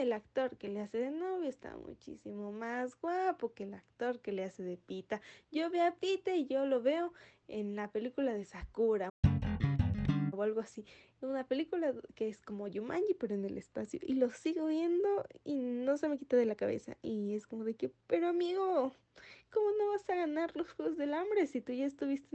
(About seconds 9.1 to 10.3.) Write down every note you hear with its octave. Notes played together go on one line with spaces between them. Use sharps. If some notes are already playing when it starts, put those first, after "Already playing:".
F#2 C#3 A3
E1 G#3
G2 C#3
E2 G2 B3
F#1 G#3
D3 G3 C#4 D4